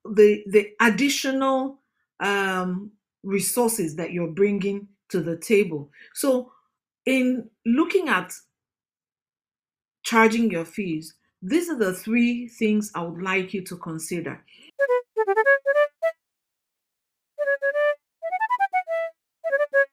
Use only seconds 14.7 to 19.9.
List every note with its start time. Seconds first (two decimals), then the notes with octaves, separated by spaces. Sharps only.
14.79 C#5
14.88 B4
15.17 A4
15.27 G4
15.36 A4
15.45 C#5
15.66 C#5
15.74 D5
16.03 E5
17.39 D5
17.46 C#5
17.62 C#5
17.73 D5
18.23 E5
18.31 F#5
18.40 A5
18.50 B5
18.60 G5
18.73 F#5
18.88 E5
19.44 E5
19.51 C#5
19.58 D5
19.73 C#5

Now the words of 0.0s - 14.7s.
the the additional um, resources that you're bringing to the table. So, in looking at charging your fees, these are the three things I would like you to consider,